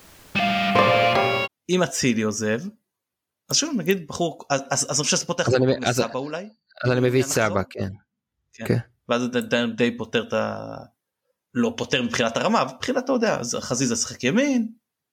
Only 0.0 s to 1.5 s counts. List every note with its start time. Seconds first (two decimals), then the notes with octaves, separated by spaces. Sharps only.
0.36 G3 F5
0.75 A#2 C5 D5 F5
1.15 G3 C#5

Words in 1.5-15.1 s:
אם אצילי עוזב אז שוב נגיד בחור אז אז אז אני חושב שזה פותח אז סבא אולי. אז אני מביא את סבא כן. כן. כן. ואז זה די, די פותר את ה... לא פותר מבחינת הרמה מבחינת אתה יודע אז חזיזה ישחק ימין